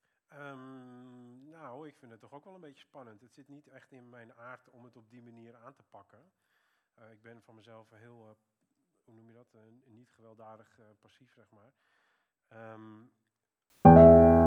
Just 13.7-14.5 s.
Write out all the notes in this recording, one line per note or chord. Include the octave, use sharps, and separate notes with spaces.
E2 G5
E5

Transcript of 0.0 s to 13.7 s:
Ehm, nou, ik vind het toch ook wel een beetje spannend. Het zit niet echt in mijn aard om het op die manier aan te pakken. Eh, ik ben van mezelf heel, eh, hoe noem je dat, een, een niet gewelddadig eh, passief, zeg maar. Ehm,